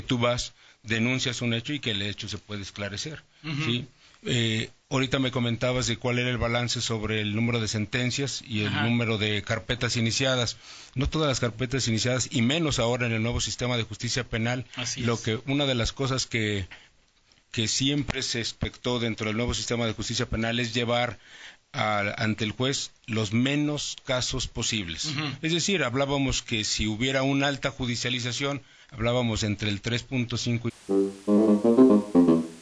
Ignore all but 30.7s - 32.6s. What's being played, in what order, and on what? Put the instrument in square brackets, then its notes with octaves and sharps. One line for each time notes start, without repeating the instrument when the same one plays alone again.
[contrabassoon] G2
G#2
A2
G#2
A#2
C3
G#2
F2
E2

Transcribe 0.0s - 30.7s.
tú vas, denuncias un hecho y que el hecho se puede esclarecer. ¿sí? Eh, ahorita me comentabas de cuál era el balance sobre el número de sentencias y el número de carpetas iniciadas. No todas las carpetas iniciadas, y menos ahora en el nuevo sistema de justicia penal, lo que una de las cosas que que siempre se expectó dentro del nuevo sistema de justicia penal es llevar ante el juez los menos casos posibles. Es decir, hablábamos que si hubiera una alta judicialización, hablábamos entre el 3.5